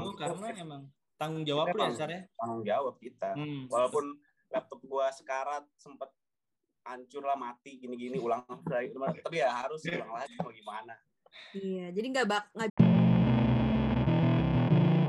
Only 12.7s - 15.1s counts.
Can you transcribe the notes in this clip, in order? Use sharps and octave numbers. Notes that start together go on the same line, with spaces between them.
B2 F3 A3
B2
C2
B2
C2
C2
C2
B2
B2 E3
B2
C2
B2
B2 D3 F3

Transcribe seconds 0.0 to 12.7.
mau itu karena emang tanggung jawab lu ya, Emang. Sar ya. tanggung jawab kita Hmm. walaupun laptop gua sekarat sempet hancur lah mati gini-gini ulang lagi tapi ya harus ulang lagi mau gimana Iya, jadi nggak bak nggak